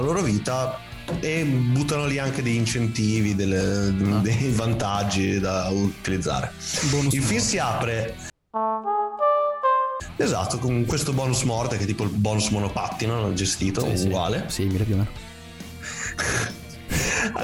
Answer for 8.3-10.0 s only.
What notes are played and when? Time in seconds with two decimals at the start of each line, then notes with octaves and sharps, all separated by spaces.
8.55 A3
8.85 G#4
9.21 D5
9.63 C5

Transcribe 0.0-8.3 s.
loro vita e buttano lì anche degli incentivi, delle, ah. dei vantaggi da utilizzare. Bonus il film si apre